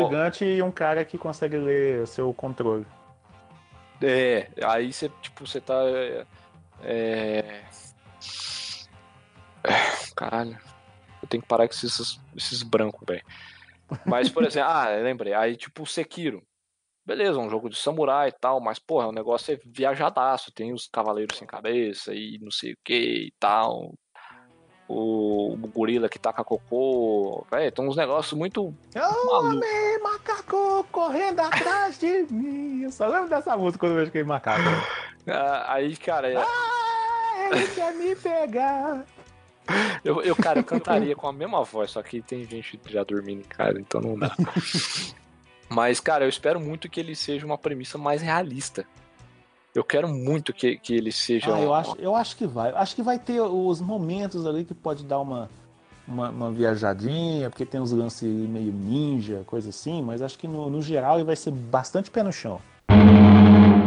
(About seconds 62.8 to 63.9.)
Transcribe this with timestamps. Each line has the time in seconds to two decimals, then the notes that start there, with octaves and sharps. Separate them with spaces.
62.90 G2 G#3 A3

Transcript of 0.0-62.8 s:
gigante e um cara que consegue ler o seu controle. É, aí você, tipo, você tá. É... é caralho. Eu tenho que parar com esses, esses brancos, velho. Mas, por exemplo, ah, lembrei, aí tipo o Sekiro. Beleza, um jogo de samurai e tal, mas, porra, o negócio é viajadaço, tem os cavaleiros sem cabeça e não sei o que e tal. O, o gorila que taca cocô, velho, tem uns negócios muito. Homem, macaco correndo atrás de mim. Eu só lembro dessa música quando eu vejo aquele macaco. Ah, aí, cara. É... Ah, ele quer me pegar. Eu, eu, cara, eu cantaria com a mesma voz, só que tem gente já dormindo em casa, então não dá. Mas, cara, eu espero muito que ele seja uma premissa mais realista. Eu quero muito que, que ele seja. Ah, eu, acho, eu acho que vai. Acho que vai ter os momentos ali que pode dar uma, uma, uma viajadinha, porque tem uns lances meio ninja, coisa assim, mas acho que no, no geral ele vai ser bastante pé no chão.